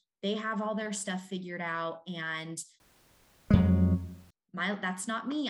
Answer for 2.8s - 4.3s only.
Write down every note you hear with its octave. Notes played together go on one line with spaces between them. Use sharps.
F2 F#3 G#3